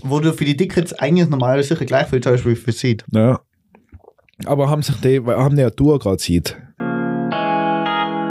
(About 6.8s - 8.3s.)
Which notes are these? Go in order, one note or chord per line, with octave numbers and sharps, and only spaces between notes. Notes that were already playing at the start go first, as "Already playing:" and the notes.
Already playing: C#3 F3 A#3
E3 G#3 C#4
G#4 A#4